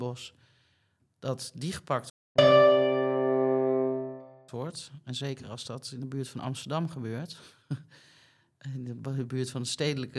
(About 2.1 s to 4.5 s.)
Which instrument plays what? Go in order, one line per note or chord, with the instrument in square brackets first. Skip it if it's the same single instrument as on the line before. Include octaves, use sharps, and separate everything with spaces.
[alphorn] C3 [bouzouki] D5